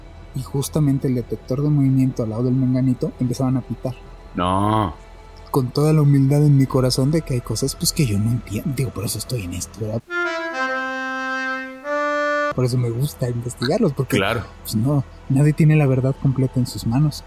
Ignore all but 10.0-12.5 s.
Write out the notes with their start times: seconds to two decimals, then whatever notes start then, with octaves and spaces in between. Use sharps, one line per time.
10.10 F4
10.25 E4
10.54 C4
10.67 C4
11.84 D4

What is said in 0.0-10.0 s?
Y justamente el detector de movimiento al lado del Menganito empezaban a pitar. No con toda la humildad en mi corazón de que hay cosas pues que yo no entiendo. Digo, por eso estoy en esto, ¿verdad?